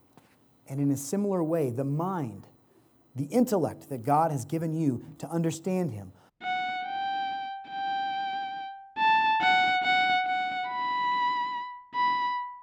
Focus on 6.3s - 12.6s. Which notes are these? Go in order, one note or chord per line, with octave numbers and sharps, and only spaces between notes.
F#5
G5
G5
A5
F#5
F#5
F#5
B5
B5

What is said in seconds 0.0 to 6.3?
And in a similar way, the mind, the intellect that God has given you to understand Him,